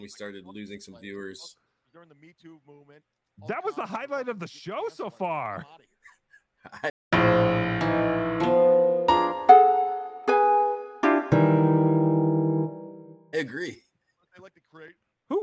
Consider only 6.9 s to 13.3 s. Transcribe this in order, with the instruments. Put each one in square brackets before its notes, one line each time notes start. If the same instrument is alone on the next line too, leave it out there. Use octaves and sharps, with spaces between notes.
[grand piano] A#1 A2 [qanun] F4 C5
[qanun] E3 D#4 E4
F3 B3
[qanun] D4 F4 G#4 [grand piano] A#5
[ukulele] G#4 A4 F#5
G#4 B4 G#5
D4 E4 F4 G4
[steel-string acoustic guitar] D#3 E3 G3